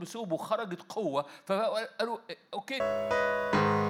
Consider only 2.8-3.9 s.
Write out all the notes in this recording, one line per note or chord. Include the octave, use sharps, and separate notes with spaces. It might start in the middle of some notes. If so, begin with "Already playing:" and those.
Already playing: G#2 B4 C#5 E5
B4 D#5
G#2 D#3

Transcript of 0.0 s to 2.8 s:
ثوبه وخرجت قوة فبقوا قالوا okay